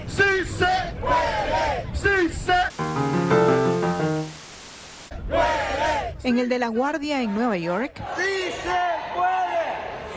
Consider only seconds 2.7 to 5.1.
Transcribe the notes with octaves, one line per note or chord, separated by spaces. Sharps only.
D#2
C#3
F3
C2 A4
C3
F3
F2
D#3